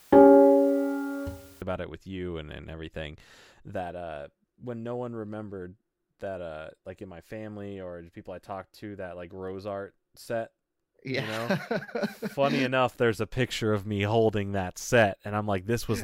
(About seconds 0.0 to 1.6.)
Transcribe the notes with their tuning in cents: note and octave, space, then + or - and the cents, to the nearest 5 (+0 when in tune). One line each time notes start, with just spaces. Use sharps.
C#4 +15 G4 +35